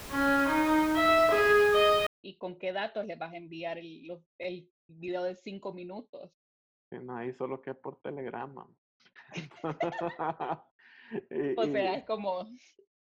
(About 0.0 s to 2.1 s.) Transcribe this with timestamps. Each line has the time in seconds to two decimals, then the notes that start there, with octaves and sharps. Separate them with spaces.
0.12 C#4
0.48 D#4
0.96 E5
1.31 G#4
1.73 D#5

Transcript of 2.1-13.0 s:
y con qué datos le vas a enviar el, el video de cinco minutos. no, ahí solo que por telegrama. o sea, es como...